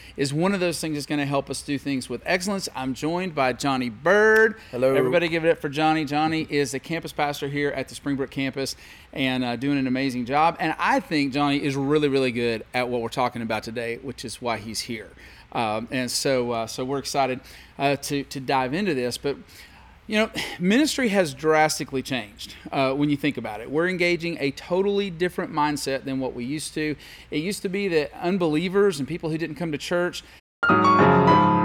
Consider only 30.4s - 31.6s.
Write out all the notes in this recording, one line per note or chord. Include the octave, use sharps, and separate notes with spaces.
F6
G#2 F#3 D#6
C#6
F#2 C#3 F3
G#2 F3 B5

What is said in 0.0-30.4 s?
is one of those things that's going to help us do things with excellence. I'm joined by Johnny Bird. Hello. Everybody give it up for Johnny. Johnny is the campus pastor here at the Springbrook campus and uh, doing an amazing job. And I think Johnny is really, really good at what we're talking about today, which is why he's here. Um, and so, uh, so we're excited uh, to to dive into this. But you know, ministry has drastically changed uh, when you think about it. We're engaging a totally different mindset than what we used to. It used to be that unbelievers and people who didn't come to church